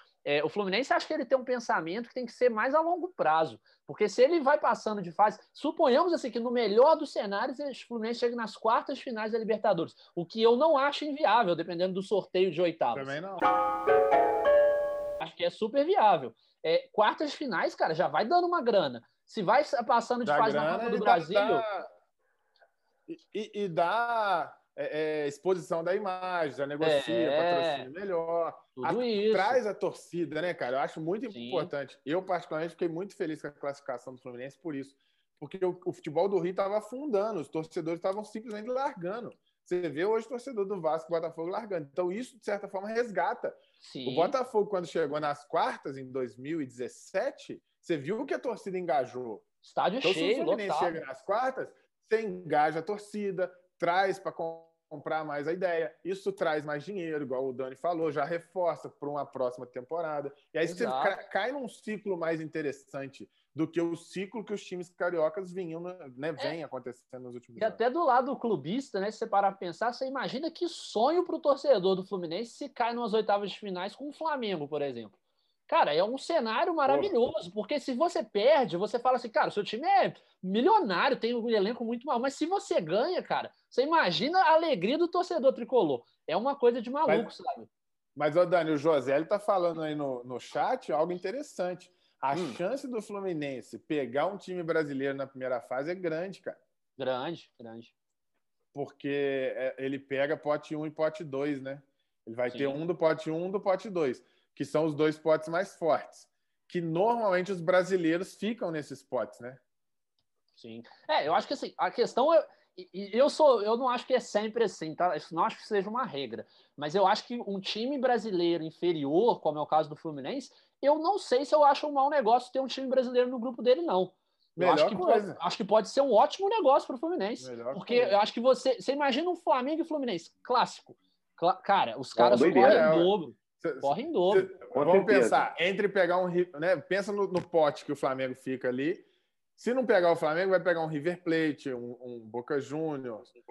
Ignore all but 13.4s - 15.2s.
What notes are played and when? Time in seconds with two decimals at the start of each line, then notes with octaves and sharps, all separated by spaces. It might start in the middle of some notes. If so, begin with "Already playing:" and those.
13.42 E4 C5 F#5 G#5 C#6 D#6
13.87 G#4 A4 C#5 F#5
14.11 E4 B4 E5 F5 G#5
14.45 D5 C#6